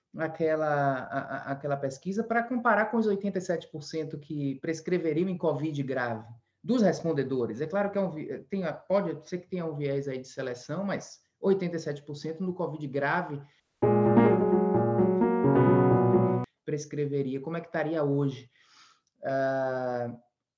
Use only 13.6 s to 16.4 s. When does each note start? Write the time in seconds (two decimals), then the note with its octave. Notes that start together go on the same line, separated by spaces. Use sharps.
13.82 A#2 G#3
14.06 A#2
14.17 A#3
14.25 G#3
14.29 F#3
14.41 G#3
14.52 F#3
14.74 A#2
14.98 F#3
15.20 F#3 A#3
15.44 C#3
15.55 B2 B3
15.66 F#3
15.91 A#2
16.13 F#3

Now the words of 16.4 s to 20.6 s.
prescreveria. Como é que estaria hoje? Uh,